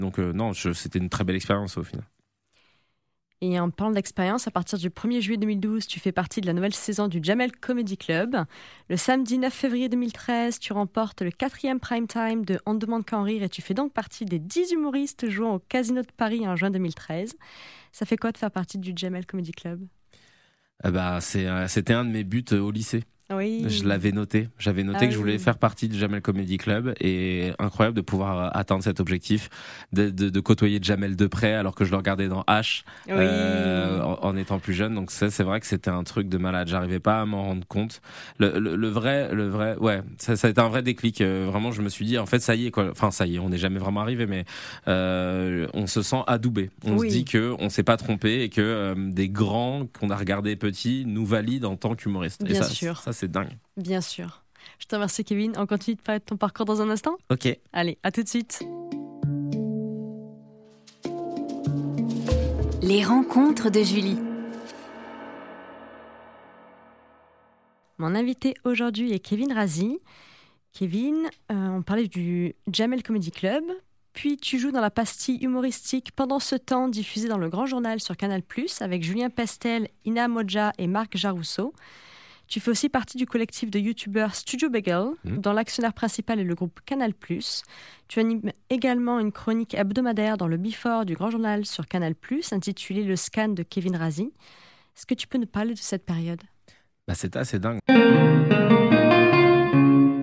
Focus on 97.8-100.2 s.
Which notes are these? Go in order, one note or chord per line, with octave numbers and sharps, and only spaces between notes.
C4
A#3
C3 D#3
C2 G#3
A#3
A#2 D#4
F4
C#2 F4
C#3